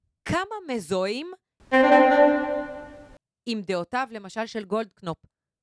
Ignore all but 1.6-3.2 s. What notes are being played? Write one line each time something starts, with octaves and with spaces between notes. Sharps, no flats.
C4
D4
C4
D4